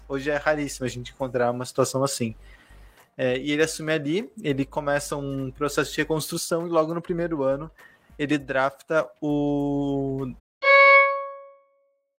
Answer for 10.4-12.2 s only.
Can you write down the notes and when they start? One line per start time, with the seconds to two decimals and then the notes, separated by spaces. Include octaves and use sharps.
10.63 C#5